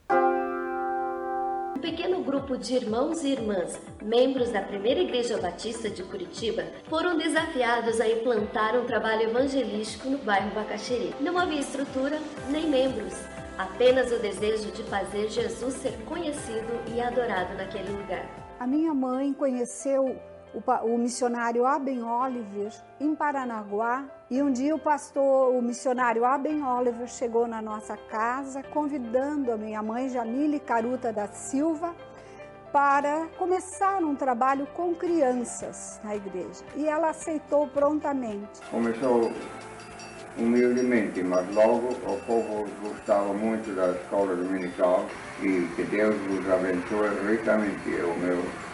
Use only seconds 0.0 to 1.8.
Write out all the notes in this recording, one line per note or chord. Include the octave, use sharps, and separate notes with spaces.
C4 F4 G4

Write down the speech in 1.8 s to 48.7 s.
pequeno grupo de irmãos e irmãs, membros da Primeira Igreja Batista de Curitiba, foram desafiados a implantar um trabalho evangelístico no bairro Bacaxeri. Não havia estrutura nem membros, apenas o desejo de fazer Jesus ser conhecido e adorado naquele lugar. A minha mãe conheceu o, o missionário Aben Oliver em Paranaguá e um dia o pastor, o missionário Aben Oliver chegou na nossa casa convidando a minha mãe Jamile Caruta da Silva para começar um trabalho com crianças na igreja e ela aceitou prontamente. Começou humildemente, mas logo o povo gostava muito da escola dominical e que Deus vos abençoe ricamente é o meu,